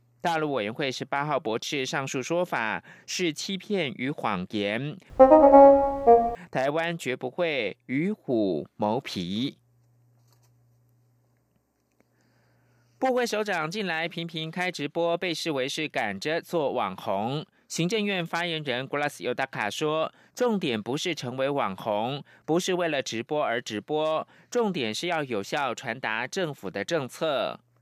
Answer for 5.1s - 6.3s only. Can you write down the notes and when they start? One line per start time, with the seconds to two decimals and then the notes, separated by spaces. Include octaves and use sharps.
5.20 C4
5.31 D#4
5.42 C#4
5.52 C#4
6.07 A#3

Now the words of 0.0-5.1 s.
大陆委员会十八号驳斥上述说法是欺骗与谎言，